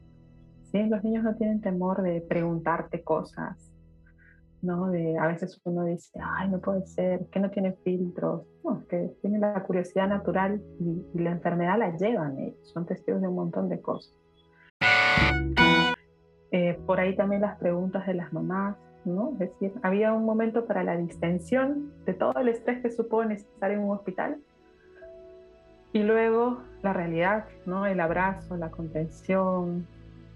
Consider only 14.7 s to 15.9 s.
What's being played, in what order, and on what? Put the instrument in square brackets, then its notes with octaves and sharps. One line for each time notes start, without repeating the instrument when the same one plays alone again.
[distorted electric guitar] A2 D4 [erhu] F#5
[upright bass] C#2 E4
[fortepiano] F2 E3 [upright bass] B3 [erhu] B4 [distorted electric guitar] F#5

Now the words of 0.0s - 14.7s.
¿sí? Los niños no tienen temor de preguntarte cosas, ¿no? De, a veces uno dice, ay, no puede ser, que no tiene filtros. No, es que tienen la curiosidad natural y, la enfermedad la llevan ellos, son testigos de un montón de cosas.